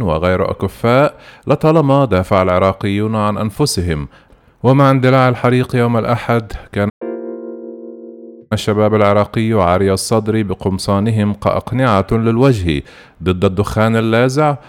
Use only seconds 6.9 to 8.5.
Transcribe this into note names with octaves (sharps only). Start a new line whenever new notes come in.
A#3 E4 F4 G4 A#4 C5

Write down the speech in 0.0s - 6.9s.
وغير أكفاء لطالما دافع العراقيون عن أنفسهم ومع اندلاع الحريق يوم الأحد كان